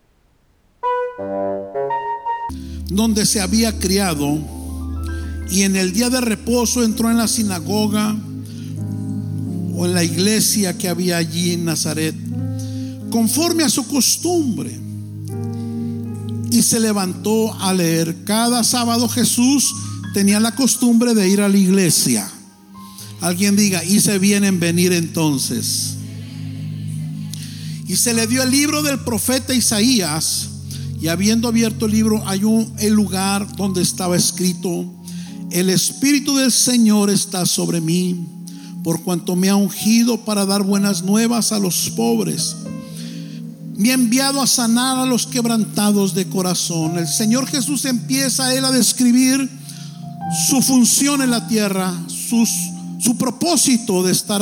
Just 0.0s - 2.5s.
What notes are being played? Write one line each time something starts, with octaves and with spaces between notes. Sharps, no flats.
B4
G2
C#3
A#5
A#5